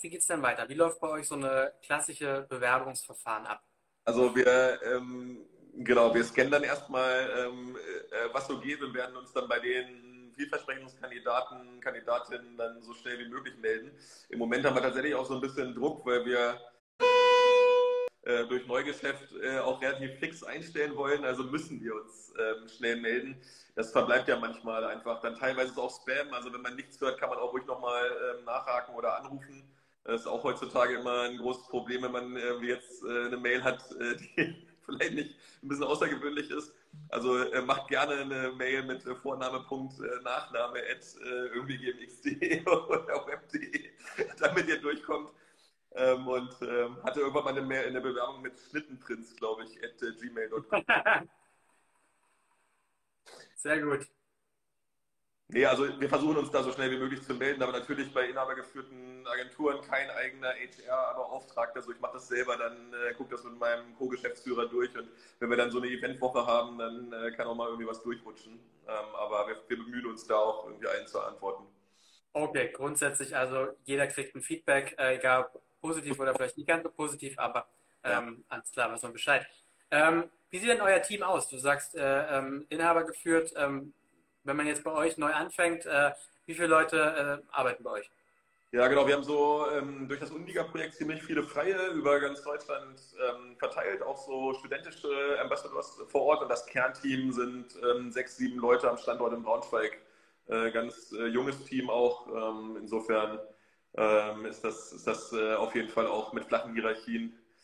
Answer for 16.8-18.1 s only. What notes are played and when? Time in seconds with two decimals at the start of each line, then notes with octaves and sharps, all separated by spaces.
17.01 B4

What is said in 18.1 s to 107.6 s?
äh, durch Neugeschäft äh, auch relativ fix einstellen wollen. Also müssen wir uns ähm, schnell melden. Das verbleibt ja manchmal einfach. Dann teilweise ist auch Spam. Also wenn man nichts hört, kann man auch ruhig nochmal ähm, nachhaken oder anrufen. Das ist auch heutzutage immer ein großes Problem, wenn man äh, jetzt eine Mail hat, äh, die vielleicht nicht ein bisschen außergewöhnlich ist. Also äh, macht gerne eine Mail mit Vorname, Punkt, Nachname at irgendwie gmx.de oder web.de, damit ihr durchkommt. Ähm, und ähm, hatte irgendwann mal eine, eine Bewerbung mit Schnittenprinz, glaube ich, at äh, gmail.com. Sehr gut. Nee, also wir versuchen uns da so schnell wie möglich zu melden, aber natürlich bei inhabergeführten Agenturen kein eigener HR-Beauftragter. Also ich mache das selber, dann äh, gucke das mit meinem Co-Geschäftsführer durch und wenn wir dann so eine Eventwoche haben, dann äh, kann auch mal irgendwie was durchrutschen. Ähm, aber wir, wir bemühen uns da auch irgendwie allen zu antworten. Okay, grundsätzlich also jeder kriegt ein Feedback, äh, egal positiv oder vielleicht nicht ganz so positiv, aber ähm, ja. alles klar, was man Bescheid. Ähm, wie sieht denn euer Team aus? Du sagst, äh, ähm, Inhaber geführt. Ähm, wenn man jetzt bei euch neu anfängt, äh, wie viele Leute äh, arbeiten bei euch? Ja, genau. Wir haben so ähm, durch das Unliga-Projekt ziemlich viele Freie über ganz Deutschland ähm, verteilt, auch so studentische Ambassadors vor Ort. Und das Kernteam sind ähm, sechs, sieben Leute am Standort in Braunschweig. Äh, ganz äh, junges Team auch. Insofern ähm, ist das, ist das äh, auf jeden Fall auch mit flachen Hierarchien.